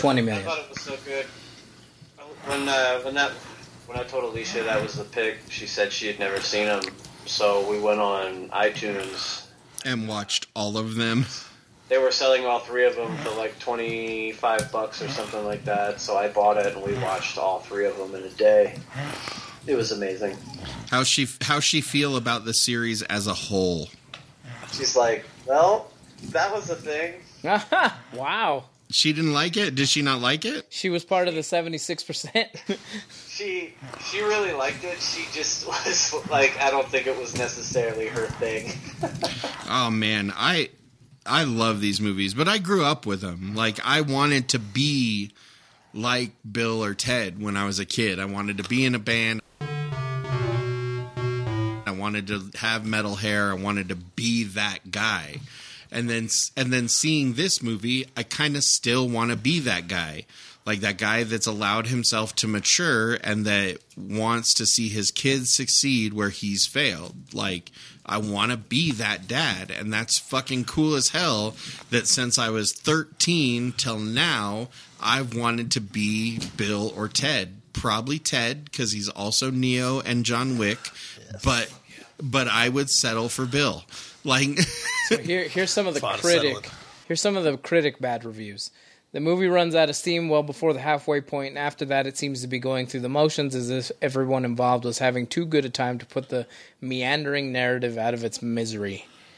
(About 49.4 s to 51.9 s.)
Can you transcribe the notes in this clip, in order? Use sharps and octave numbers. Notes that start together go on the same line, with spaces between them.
D3
C3
C3
B2
A#2
B2
B2
A2